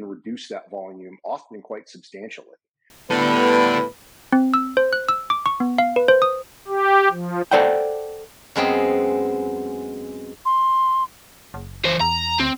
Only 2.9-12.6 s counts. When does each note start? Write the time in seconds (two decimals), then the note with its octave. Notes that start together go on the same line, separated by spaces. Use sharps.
3.11 A2 D3 G3 B3 D4 A4 B4
4.33 C4
4.54 E6
4.77 C5
4.93 F#6
5.09 E6
5.30 D6
5.46 C#6
5.60 B3
5.78 F5
5.96 B4
6.08 C5
6.22 D#6
6.68 G4
7.10 F3
7.51 A4 C5 D5 F#5 G5
8.56 F#2 G#3 B3 C4 C#5 D#5
10.45 C6
11.54 F#1
11.85 E3 C5
12.01 E2 A#5
12.40 D2 C4